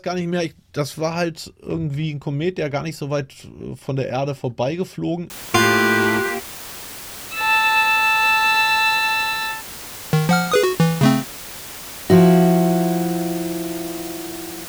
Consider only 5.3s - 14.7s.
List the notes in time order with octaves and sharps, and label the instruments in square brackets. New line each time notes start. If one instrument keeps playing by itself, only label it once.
[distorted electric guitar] A2 [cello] A#3 G4 [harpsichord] F4 [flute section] F#6 G6
[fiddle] A5 E6
[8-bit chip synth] D#3
F3 F#5 F6
G#4 B4 D#6
F#4
E3
C#3 A3 C4
[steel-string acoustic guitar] F3 E4 F#4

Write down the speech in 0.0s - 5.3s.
gar nicht mehr. Ich, das war halt irgendwie ein Komet, der gar nicht so weit äh, von der Erde vorbeigeflogen